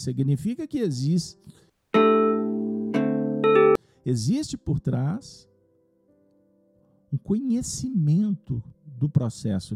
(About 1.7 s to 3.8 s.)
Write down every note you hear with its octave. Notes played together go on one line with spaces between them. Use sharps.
A2 A3 D4 G4 A4
D3 A3 C4
A4
G4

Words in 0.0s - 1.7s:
Significa que existe,